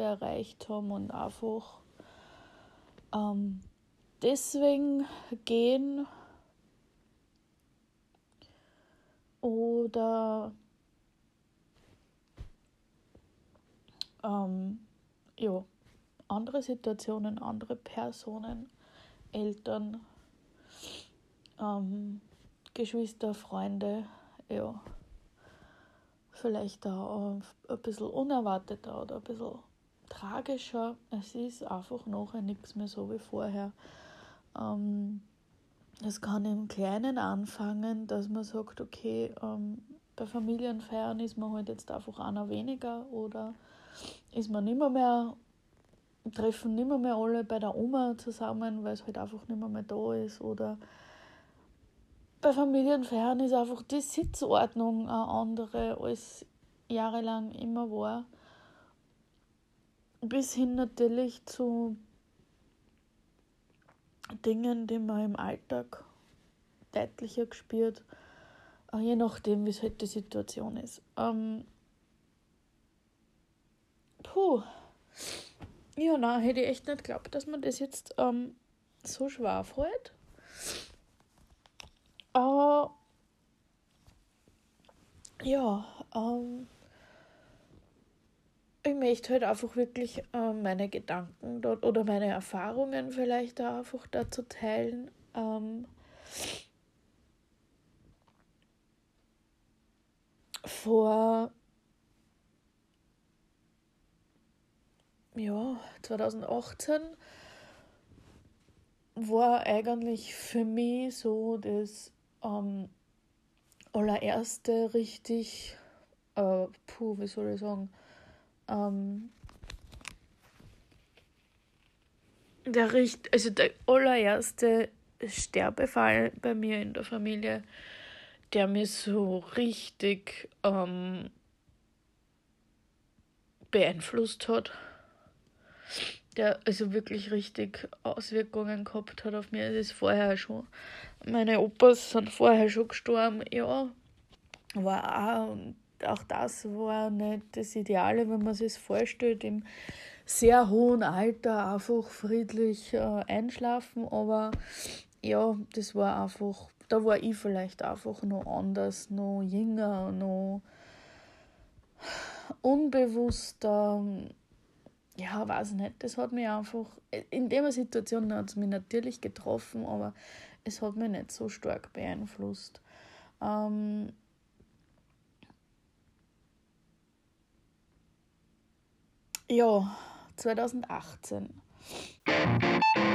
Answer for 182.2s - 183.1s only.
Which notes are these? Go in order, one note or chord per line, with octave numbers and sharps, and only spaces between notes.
D#4 A4 C5 D5 E5
F2 A#2
F3 A#3 C#4 F4
A5
G#3 E4 B4 C5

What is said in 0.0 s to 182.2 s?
erreicht haben und einfach ähm, deswegen gehen oder ähm, ja, andere Situationen, andere Personen, Eltern, ähm, Geschwister, Freunde, ja, vielleicht auch ein bisschen unerwarteter oder ein bisschen tragischer. Es ist einfach nachher nichts mehr so wie vorher. Ähm, es kann im Kleinen anfangen, dass man sagt, okay, ähm, bei Familienfeiern ist man halt jetzt einfach einer weniger oder ist man immer mehr, treffen nicht mehr, alle bei der Oma zusammen, weil es halt einfach nicht mehr, da ist. Oder bei Familienfeiern ist einfach die Sitzordnung eine andere, als jahrelang immer war. Bis hin natürlich zu Dingen, die man im Alltag deutlicher gespürt, je nachdem, wie es halt die Situation ist. Ähm, Puh. Ja, nein, hätte ich echt nicht geglaubt, dass man das jetzt ähm, so schwer fällt. Aber ja, ähm, ich möchte halt einfach wirklich äh, meine Gedanken dort oder meine Erfahrungen vielleicht auch einfach dazu teilen. Ähm, vor ja, 2018 war eigentlich für mich so das ähm, allererste richtig, äh, puh, wie soll ich sagen, ähm, der, also der allererste Sterbefall bei mir in der Familie, der mich so richtig ähm, beeinflusst hat, der also wirklich richtig Auswirkungen gehabt hat auf mich. Es ist vorher schon. Meine Opas sind vorher schon gestorben, ja. War auch, und auch das war nicht das Ideale, wenn man sich das vorstellt, im sehr hohen Alter einfach friedlich äh, einschlafen, aber ja, das war einfach, da war ich vielleicht einfach noch anders, noch jünger, noch unbewusster. Ja, weiß nicht. Das hat mich einfach, in der Situation hat es mich natürlich getroffen, aber es hat mich nicht so stark beeinflusst. Ähm, ja, 2018